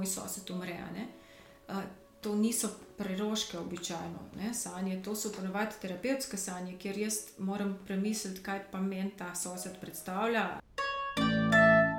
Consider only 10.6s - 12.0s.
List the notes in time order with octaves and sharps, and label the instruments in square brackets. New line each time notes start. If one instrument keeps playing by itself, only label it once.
[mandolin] C#5
[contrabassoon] A1 [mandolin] D5 G5
[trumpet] E5 [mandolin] A5